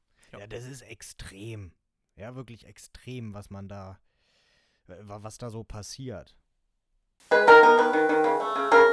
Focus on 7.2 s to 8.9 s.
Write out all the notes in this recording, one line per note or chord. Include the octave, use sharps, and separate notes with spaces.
G#3 B4
D#3 A#4
B3 A#4
D#3 B4
D#3
D#3
C#3
A3
C#3
C#3 A#4